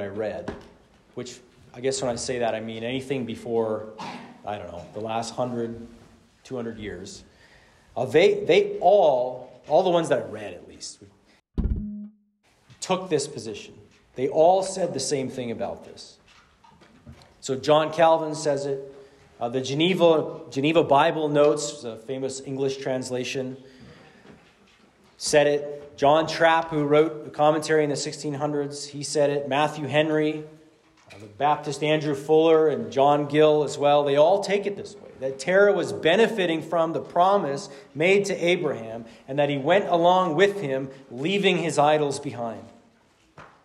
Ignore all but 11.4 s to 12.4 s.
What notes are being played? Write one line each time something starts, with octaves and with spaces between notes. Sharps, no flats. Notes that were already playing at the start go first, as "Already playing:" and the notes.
B3
C#4
A#3
G#3